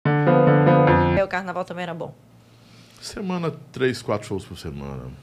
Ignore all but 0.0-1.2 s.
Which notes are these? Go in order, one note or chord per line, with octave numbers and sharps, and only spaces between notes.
D3
F3 B3
D3
F3 B3
F2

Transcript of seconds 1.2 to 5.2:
É, o carnaval também era bom. Semana, três, quatro shows por semana.